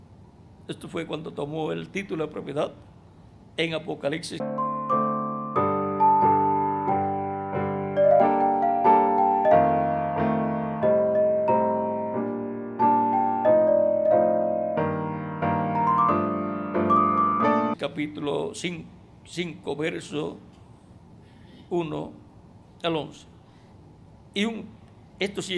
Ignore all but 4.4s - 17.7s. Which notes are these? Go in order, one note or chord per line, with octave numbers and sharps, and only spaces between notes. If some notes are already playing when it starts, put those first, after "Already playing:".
Already playing: D3 A3 C4
C6
D3 A3 C4 D6
G2 D3 G3 D4 A4 D#6
A5
G2 D3 G3 D4 A4 A5
G2 D3 G3 G5
G2 D3 G3
D5
D#5
F5
G3 A#3 D4 A4 G5
G5
F5
G3 A#3 D4 A4 A5
G5
D#5
F2 D#3 A3 F5
F2 D#3 A3
A2 G3 C4 D#5
D#5
A2 G3 C4 A#5
A#2 G3 D4
A#2 G3 D4 A5
G5
A2 F3 C4 D#4 D#5
D5
D#5
A2 F3 C4 D#4 F5
G2 D#3 A#3
G2 D#3 A#3 F5
A#5
C6
D6
G2 F3 A3 D4 D#6
G2 F3 A3 D4
D6
D#6
D6
A#2 A3 D4 A4 D5 D#6